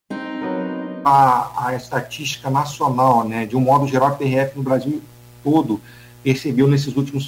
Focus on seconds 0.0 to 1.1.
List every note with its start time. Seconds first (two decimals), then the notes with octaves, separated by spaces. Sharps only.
0.10 C4 D#4
0.41 F#3 B3 A#4